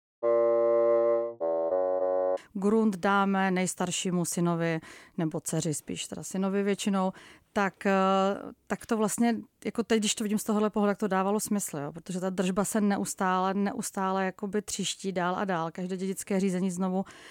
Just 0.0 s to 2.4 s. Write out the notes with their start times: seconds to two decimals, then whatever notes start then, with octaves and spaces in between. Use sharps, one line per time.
0.23 A#2
1.40 E2
1.71 F#2
2.00 F#2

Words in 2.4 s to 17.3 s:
grunt dáme nejstaršímu synovi nebo dceři spíš, teda synovi většinou, tak, eh, tak to vlastně, jako teď, když to vidím z tohohle pohledu, tak to dávalo smysl, jo? protože ta držba se neustále, neustále jakoby tříští dál a dál. Každé dědické řízení znovu